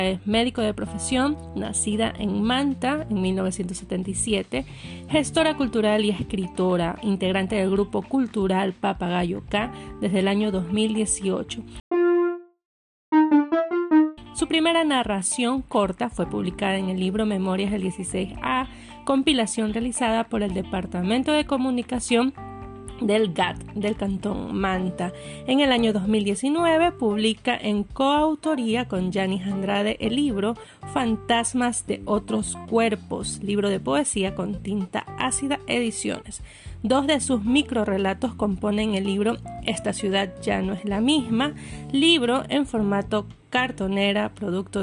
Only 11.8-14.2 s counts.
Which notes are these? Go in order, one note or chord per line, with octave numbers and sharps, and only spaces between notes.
F4
D#4
D4
E4
F4
D#4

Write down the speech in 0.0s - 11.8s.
Es médico de profesión, nacida en Manta en 1977, gestora cultural y escritora, integrante del grupo cultural Papagayo K desde el año 2018.